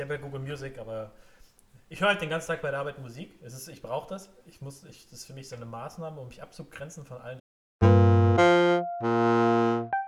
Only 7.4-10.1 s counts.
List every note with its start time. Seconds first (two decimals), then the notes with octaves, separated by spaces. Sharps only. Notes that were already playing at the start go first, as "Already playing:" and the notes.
7.82 G2 A#2 B4
8.38 F3 F5
9.03 A#2
9.93 G5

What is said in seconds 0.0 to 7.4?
Ich habe ja Google Music, aber ich höre halt den ganzen Tag bei der Arbeit Musik. Es ist, ich brauche das. Ich muss, ich, das ist für mich so eine Maßnahme, um mich abzugrenzen von allen